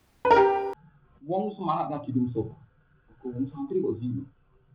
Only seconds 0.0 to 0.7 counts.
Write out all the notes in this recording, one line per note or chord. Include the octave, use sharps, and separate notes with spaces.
B4
A#4
G4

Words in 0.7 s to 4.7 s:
Wong semangat ngaji di Mustafa. Wong santri kok zina.